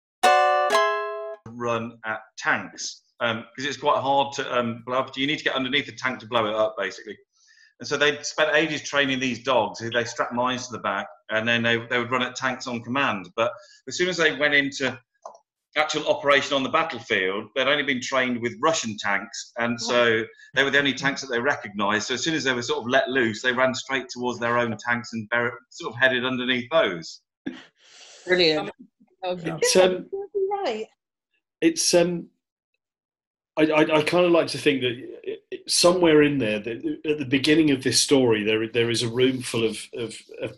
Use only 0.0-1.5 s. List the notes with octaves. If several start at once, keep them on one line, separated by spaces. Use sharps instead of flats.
F#4 C5 D5
G#4 E5 C6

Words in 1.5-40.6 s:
run at tanks because it's quite hard to um, blow up. You need to get underneath the tank to blow it up, basically. And so they spent ages training these dogs. They strapped mines to the back and then they, they would run at tanks on command. But as soon as they went into actual operation on the battlefield, they'd only been trained with Russian tanks, and so they were the only tanks that they recognised. So as soon as they were sort of let loose, they ran straight towards their own tanks and bar- sort of headed underneath those. Brilliant. It's, um, right. it's um, I, I, I kind of like to think that it- it- somewhere in there, that at the beginning of this story, there there is a room full of, of, of